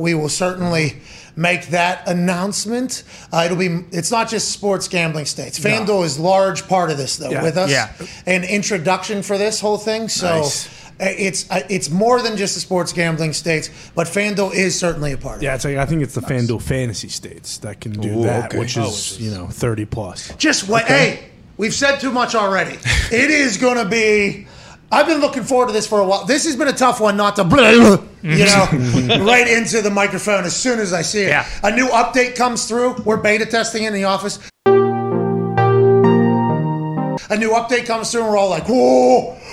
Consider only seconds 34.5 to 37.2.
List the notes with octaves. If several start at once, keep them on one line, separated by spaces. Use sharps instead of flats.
A#2 G4
F3 A#3
A#2 G4
F3 A#3 A#5
D#3
G3 C4